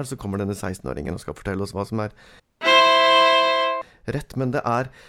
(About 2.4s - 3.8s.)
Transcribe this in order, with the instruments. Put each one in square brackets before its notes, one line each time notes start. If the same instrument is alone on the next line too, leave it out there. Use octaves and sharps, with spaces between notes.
[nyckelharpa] E4 C5